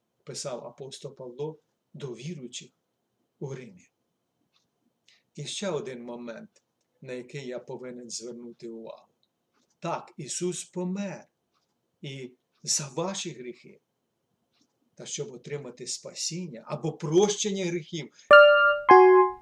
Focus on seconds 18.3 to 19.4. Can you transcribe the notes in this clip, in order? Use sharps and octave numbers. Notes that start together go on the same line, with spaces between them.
D5 F6
F#4 G#5 C6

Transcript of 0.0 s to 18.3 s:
писав апостол Павло до віруючих у Римі. І ще один момент, на який я повинен звернути увагу. Так, Ісус помер і за ваші гріхи. Та щоб отримати спасіння або прощення гріхів,